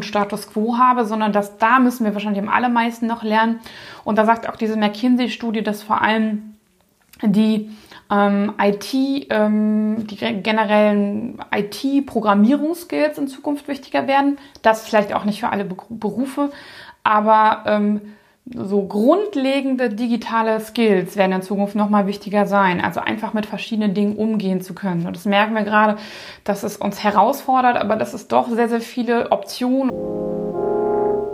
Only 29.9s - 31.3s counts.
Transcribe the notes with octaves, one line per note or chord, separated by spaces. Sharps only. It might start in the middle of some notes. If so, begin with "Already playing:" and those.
Already playing: G#1 G#2 F3 G#3 C4
C2 C3 G3 A#3 F4 G#4